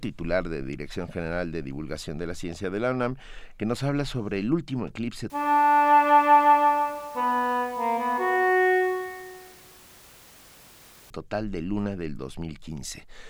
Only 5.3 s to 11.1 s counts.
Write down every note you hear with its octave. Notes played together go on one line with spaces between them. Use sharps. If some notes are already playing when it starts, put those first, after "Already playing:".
D4
B3
A#3
B3
F#4